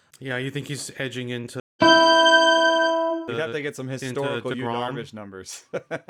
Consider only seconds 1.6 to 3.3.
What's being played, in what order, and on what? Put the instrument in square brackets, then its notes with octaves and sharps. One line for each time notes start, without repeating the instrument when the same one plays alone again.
[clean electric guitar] E4 [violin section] G6